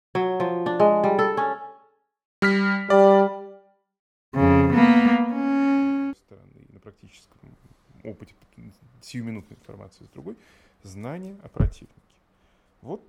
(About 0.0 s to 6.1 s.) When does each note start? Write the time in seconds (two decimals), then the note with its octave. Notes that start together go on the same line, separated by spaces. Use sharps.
0.15 F#3
0.40 F3
0.66 D4
0.80 G#3
1.04 G3
1.19 A4
1.37 C#4
2.42 G3 F6 B6
2.90 G3 D5
4.35 F2 C#3
4.73 A#3 B3
5.33 C#4